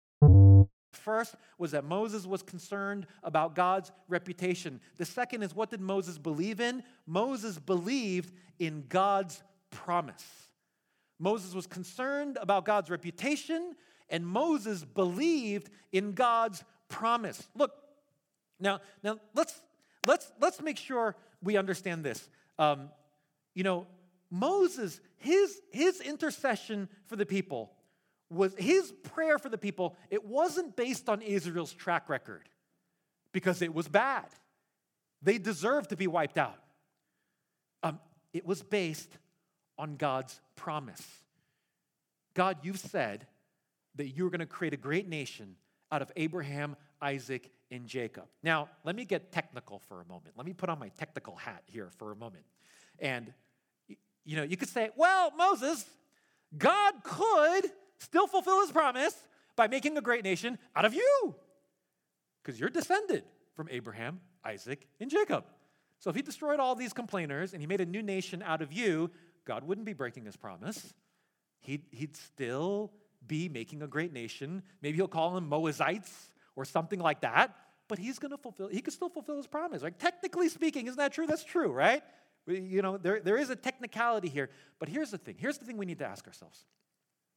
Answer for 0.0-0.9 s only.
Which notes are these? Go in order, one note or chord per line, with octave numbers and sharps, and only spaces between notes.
D3
F#2
G2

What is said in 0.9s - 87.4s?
first was that Moses was concerned about God's reputation. The second is what did Moses believe in? Moses believed in God's promise. Moses was concerned about God's reputation, and Moses believed in God's promise. Look, now, now let's let's let's make sure we understand this. Um, you know, Moses, his his intercession for the people was his prayer for the people, it wasn't based on Israel's track record because it was bad. They deserved to be wiped out. Um, it was based on God's promise. God, you've said that you're going to create a great nation out of Abraham, Isaac, and Jacob. Now, let me get technical for a moment. Let me put on my technical hat here for a moment. And, you know, you could say, well, Moses, God could still fulfill his promise by making a great nation out of you. Because you're descended from Abraham, Isaac, and Jacob. So if he destroyed all these complainers and he made a new nation out of you, God wouldn't be breaking his promise. He'd, he'd still be making a great nation. Maybe he'll call them Moazites or something like that, but he's going to fulfill, he could still fulfill his promise. Like, technically speaking, isn't that true? That's true, right? You know, there, there is a technicality here. But here's the thing here's the thing we need to ask ourselves